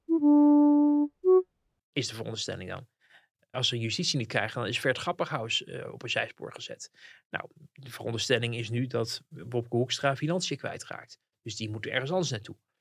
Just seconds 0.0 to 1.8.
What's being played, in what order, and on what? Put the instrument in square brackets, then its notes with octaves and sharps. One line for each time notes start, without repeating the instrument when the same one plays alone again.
[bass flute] E4
D4
F#4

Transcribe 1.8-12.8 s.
Is de veronderstelling dan als ze justitie niet krijgen, dan is Vert Grapperhaus uh, op een zijspoor gezet. Nou, de veronderstelling is nu dat Bobke Hoekstra financiën kwijtraakt. Dus die moeten ergens anders naartoe.